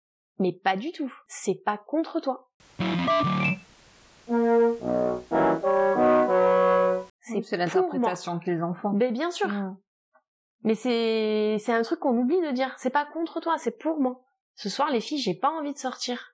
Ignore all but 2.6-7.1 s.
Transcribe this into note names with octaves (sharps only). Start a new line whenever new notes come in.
F#3 E4
F3 C4
D4 E5 D6
D3 F#3
D7 E7
A#3
B1
D#3 E3 F#3 G3 A#3 C#4
G3 C#5
D#3 F#3 B3
F#3 B4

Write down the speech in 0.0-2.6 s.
Mais pas du tout. C'est pas contre toi.